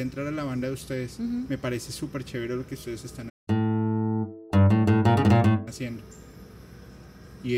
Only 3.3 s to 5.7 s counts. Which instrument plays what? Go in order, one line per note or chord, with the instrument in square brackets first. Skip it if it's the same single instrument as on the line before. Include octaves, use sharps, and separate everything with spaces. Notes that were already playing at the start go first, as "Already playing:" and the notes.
[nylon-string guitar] A2
G2
A2
A2
A#2
C#3
A2
A#2
A2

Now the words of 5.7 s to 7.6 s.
haciendo. Y